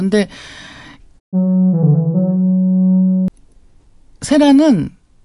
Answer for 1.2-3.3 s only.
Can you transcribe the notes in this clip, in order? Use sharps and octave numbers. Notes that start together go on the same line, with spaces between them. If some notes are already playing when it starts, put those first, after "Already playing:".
F#3
E3
D3
E3
F#3